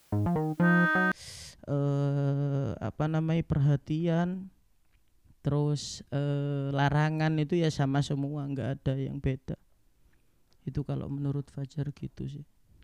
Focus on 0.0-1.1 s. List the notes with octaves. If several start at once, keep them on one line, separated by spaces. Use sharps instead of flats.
G#2
F3
D#3
F3 D#4
F#3